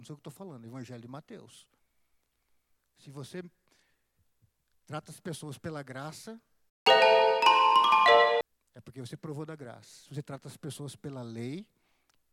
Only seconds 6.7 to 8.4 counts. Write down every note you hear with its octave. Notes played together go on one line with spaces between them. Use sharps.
A4 C5 E5 G5 A#5
A5
A#5
A5 C6
C6
D6
A5 C6
A#4 D5 F5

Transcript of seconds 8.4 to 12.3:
é porque você provou da graça. Se você trata as pessoas pela lei,